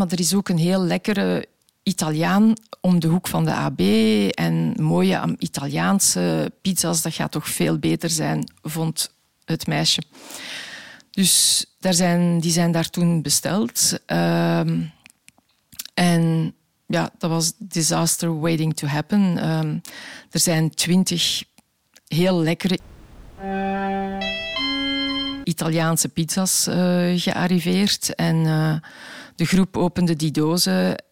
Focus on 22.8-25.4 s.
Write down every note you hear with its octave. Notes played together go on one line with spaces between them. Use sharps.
G3
E5
C#4 C6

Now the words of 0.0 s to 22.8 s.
maar er is ook een heel lekkere Italiaan om de hoek van de AB en mooie Italiaanse pizza's, dat gaat toch veel beter zijn, vond het meisje. Dus daar zijn, die zijn daar toen besteld. Uh, en ja, dat was disaster waiting to happen. Ehm, er zijn twintig heel lekkere